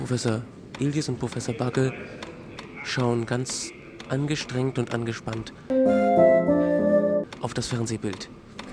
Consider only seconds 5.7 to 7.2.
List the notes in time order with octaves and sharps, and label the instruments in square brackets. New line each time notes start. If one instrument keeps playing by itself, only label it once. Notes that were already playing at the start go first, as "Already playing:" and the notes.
Already playing: [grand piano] C4
[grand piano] G#3 [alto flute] F5
[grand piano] F3 [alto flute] E5
[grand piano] D4 [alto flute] D5
[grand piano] G#3